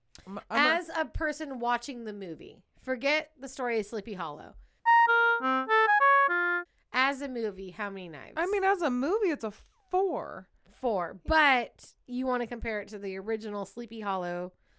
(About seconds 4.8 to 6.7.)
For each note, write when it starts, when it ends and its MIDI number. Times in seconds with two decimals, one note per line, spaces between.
4.86 5.06 82
5.08 5.35 70
5.42 5.61 60
5.69 5.83 69
5.87 5.96 80
6.00 6.25 73
6.29 6.58 65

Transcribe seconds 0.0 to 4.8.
I'm, I'm As a person watching the movie, forget the story of Sleepy Hollow.